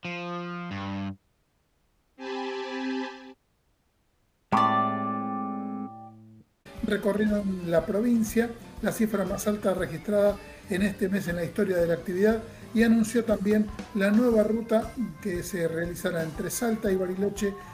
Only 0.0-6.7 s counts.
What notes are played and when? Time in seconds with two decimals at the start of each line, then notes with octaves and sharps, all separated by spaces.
0.05 F3
0.71 G2
2.17 C4 G4 G#5 A5 B5
4.52 A2 G#3 A3 C4 G4 D5